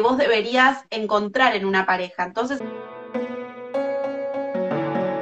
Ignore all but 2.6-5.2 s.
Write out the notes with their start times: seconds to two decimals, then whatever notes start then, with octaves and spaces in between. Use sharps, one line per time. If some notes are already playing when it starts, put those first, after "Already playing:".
Already playing: A3 B3
3.14 B3
3.74 C#4
4.04 C#4
4.34 C#4
4.54 F#3
4.71 D3
4.75 E3
4.95 F#3